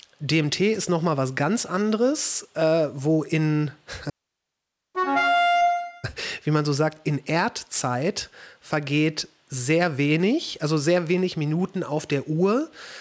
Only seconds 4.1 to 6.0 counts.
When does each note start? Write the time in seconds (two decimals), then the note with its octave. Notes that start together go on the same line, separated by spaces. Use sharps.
4.96 F#4
5.06 C#4
5.16 F5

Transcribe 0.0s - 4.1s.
DMT ist noch mal was ganz anderes, äh, wo in,